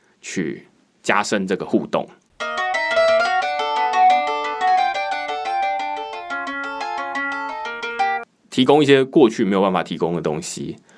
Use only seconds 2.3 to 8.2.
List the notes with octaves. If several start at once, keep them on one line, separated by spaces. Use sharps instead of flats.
A#3 D#5
F#4
D#4 E5
A#3
E5
A#3
F5
F#4
D4 F#5
A4
B3
F#4
D4
A4
B3
F#4
G#5
F4 G5
D4 G5
D4 F#5
A4 F#5
F4 G5
D4
D4
A4
F4
C#4
C#4
A4
F4 G#5
C#4
C#4
A4
D#4
A#3
A#3
G4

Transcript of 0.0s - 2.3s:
去加深这个互动，